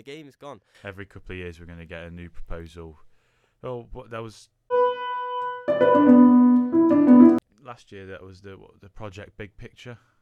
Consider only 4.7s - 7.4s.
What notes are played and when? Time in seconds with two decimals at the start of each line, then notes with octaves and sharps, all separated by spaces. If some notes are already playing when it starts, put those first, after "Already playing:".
Already playing: B4
5.68 D5
5.81 B4
5.94 D4
6.07 B3
6.72 E4
6.91 D4
7.07 B3
7.20 E4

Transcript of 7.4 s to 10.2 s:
last year. That was the what, the project Big Picture.